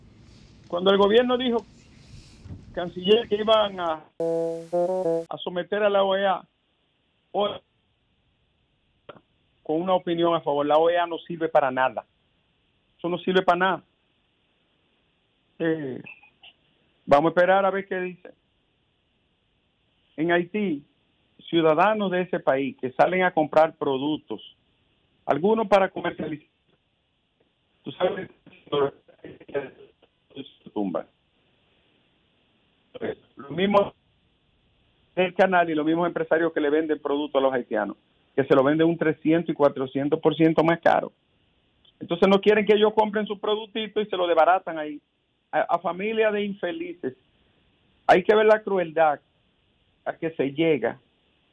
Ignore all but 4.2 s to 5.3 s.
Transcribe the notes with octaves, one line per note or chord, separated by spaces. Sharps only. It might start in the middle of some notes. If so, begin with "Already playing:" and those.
Already playing: E3
F3
F#3
E3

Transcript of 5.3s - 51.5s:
someter a la OEA con una opinión a favor, la OEA no sirve para nada. Eso no sirve para nada. Eh, vamos a esperar a ver qué dice. En Haití, ciudadanos de ese país que salen a comprar productos algunos para comercializar. Tú sabes, tumba. Lo mismo el canal y los mismos empresarios que le venden productos a los haitianos, que se lo venden un 300 y 400% más caro. Entonces no quieren que ellos compren su productito y se lo debaratan ahí. A, a familias de infelices. Hay que ver la crueldad a que se llega